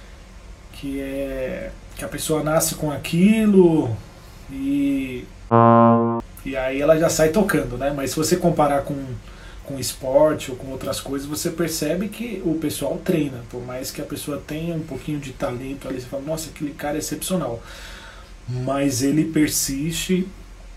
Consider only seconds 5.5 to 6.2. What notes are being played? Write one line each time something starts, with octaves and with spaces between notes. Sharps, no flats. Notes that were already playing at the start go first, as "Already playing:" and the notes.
Already playing: A#2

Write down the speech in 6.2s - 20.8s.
e aí ela já sai tocando, né? Mas se você comparar com com esporte ou com outras coisas, você percebe que o pessoal treina, por mais que a pessoa tenha um pouquinho de talento ali, você fala, nossa, aquele cara é excepcional. Mas ele persiste